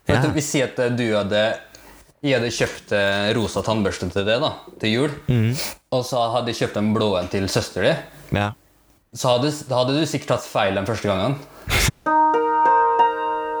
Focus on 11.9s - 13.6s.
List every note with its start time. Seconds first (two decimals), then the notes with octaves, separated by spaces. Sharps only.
12.06 D#4
12.34 A#4
12.65 C5
12.99 A#5